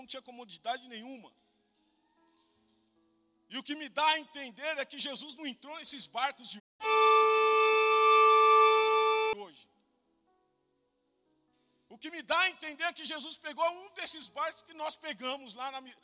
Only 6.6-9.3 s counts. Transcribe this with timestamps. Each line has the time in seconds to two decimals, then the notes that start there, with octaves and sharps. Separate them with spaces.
6.82 A4 D6